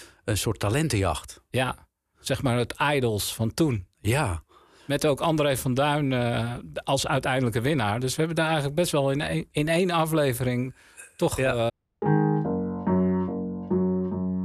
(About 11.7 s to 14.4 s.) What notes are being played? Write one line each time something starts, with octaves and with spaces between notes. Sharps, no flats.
D#3 G#3
F#1
F#2 F#3
F#1
F#2 F#3
F#2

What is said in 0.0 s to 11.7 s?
Een soort talentenjacht. Ja, zeg maar het Idols van toen. Ja, Met ook André van Duin eh, als uiteindelijke winnaar. Dus we hebben daar eigenlijk best wel in één, in één aflevering toch Ja.